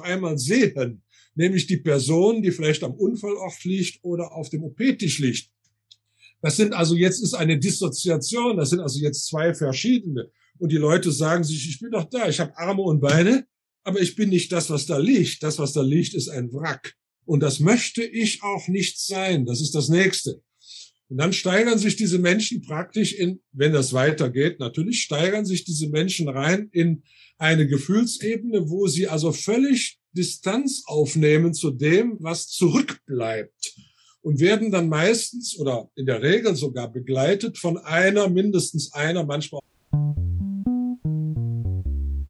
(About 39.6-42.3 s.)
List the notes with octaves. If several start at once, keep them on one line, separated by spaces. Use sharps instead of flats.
D3
F2
G3
B3
D#3
A#2
F#2
C#2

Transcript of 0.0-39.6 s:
einmal sehen. Nämlich die Person, die vielleicht am Unfallort liegt oder auf dem OP-Tisch liegt. Das sind also jetzt ist eine Dissoziation. Das sind also jetzt zwei verschiedene. Und die Leute sagen sich, ich bin doch da, ich habe Arme und Beine, aber ich bin nicht das, was da liegt. Das, was da liegt, ist ein Wrack. Und das möchte ich auch nicht sein. Das ist das Nächste. Und dann steigern sich diese Menschen praktisch in, wenn das weitergeht, natürlich steigern sich diese Menschen rein in eine Gefühlsebene, wo sie also völlig Distanz aufnehmen zu dem, was zurückbleibt. Und werden dann meistens oder in der Regel sogar begleitet von einer, mindestens einer, manchmal